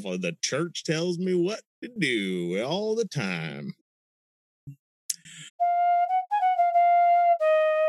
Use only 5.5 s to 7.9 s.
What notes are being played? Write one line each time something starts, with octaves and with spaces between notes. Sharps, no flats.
F5
F#5
G#5
F#5
F5
F5
D#5